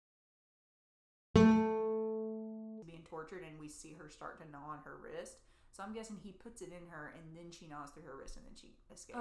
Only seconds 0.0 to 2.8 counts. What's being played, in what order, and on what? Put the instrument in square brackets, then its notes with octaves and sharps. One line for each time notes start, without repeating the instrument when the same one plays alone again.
[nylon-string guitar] A3